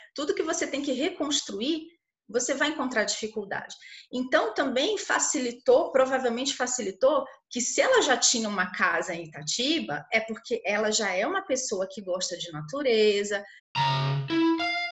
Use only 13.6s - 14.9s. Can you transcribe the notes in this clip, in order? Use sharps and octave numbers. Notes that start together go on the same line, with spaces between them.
C#3 A#5
E4
F5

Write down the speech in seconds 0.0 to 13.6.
Tudo que você tem que reconstruir, você vai encontrar dificuldade. Então, também facilitou, provavelmente facilitou, que se ela já tinha uma casa em Itatiba, é porque ela já é uma pessoa que gosta de natureza,